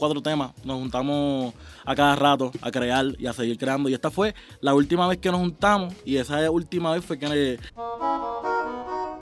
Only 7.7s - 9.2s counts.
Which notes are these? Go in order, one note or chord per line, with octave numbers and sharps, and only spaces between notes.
A#3
C#4 E4
A#3
D#4 F#4 A#4
B3
D#4 F#4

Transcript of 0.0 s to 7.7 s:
cuatro temas, nos juntamos a cada rato a crear y a seguir creando. Y esta fue la última vez que nos juntamos y esa última vez fue que